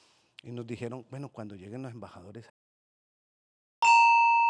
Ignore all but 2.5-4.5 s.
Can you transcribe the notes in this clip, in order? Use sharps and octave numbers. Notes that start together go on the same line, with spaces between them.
A#5 E7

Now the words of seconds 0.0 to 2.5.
y nos dijeron, bueno, cuando lleguen los embajadores